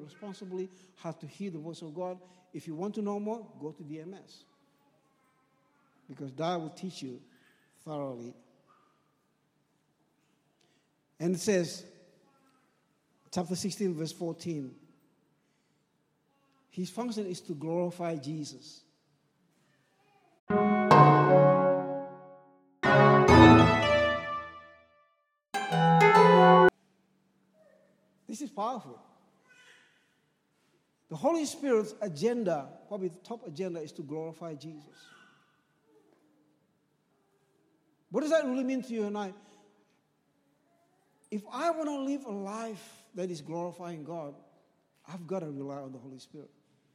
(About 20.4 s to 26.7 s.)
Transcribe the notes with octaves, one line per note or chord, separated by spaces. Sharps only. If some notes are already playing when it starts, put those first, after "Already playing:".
G#3 F#4
D3 D#4 F#4 C5
F#3 C#4
C#3 G#3 F#4
E2 A2 B3 A4 D#6
E5
D5
G5
E3 F#5
G#4 A4
F3 B4 A5
F#4